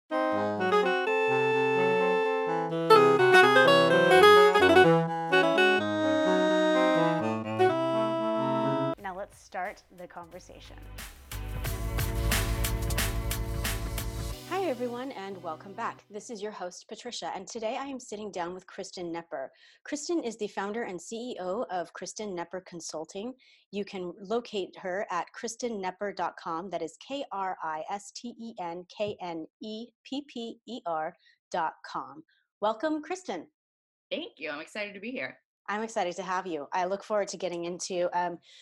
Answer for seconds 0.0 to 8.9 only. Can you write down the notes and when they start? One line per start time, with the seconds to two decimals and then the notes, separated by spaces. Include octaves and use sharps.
0.11 C4 D#4
0.35 G#2
0.59 F#3 F#4
0.71 G#4
0.82 C4 F#4
1.06 C4 A4
1.30 C3
1.53 C3
1.77 F#3
2.00 C4
2.24 C4
2.47 E3
2.71 E3
2.89 A4
2.95 C3 G#4
3.18 C3 F#4
3.33 F#4
3.42 C3 G#4
3.54 C5
3.65 E3 C#5
3.90 F#3 C5
4.10 F#2 F#4
4.21 G#4
4.36 F#3
4.52 G#4
4.60 F#2 F#4
4.68 E4
4.75 F#4
4.84 E3
5.07 E3
5.31 C#4 F#4
5.43 E4
5.55 G#3 F#4
5.78 G#2 D#4
6.02 C#4
6.26 F#3
6.50 F#3
6.74 C4
6.97 E3
7.21 A2
7.45 A2
7.59 F#4
7.68 C3 E4
7.91 A3
8.15 A3
8.39 C3
8.62 C#3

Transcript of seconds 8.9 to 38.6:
Now let's start the conversation. Hi, everyone, and welcome back. This is your host, Patricia, and today I am sitting down with Kristen Knepper. Kristen is the founder and CEO of Kristen Knepper Consulting. You can locate her at kristenknepper.com. That is K R I S T E N K N E P P E R.com. Welcome, Kristen. Thank you. I'm excited to be here. I'm excited to have you. I look forward to getting into um,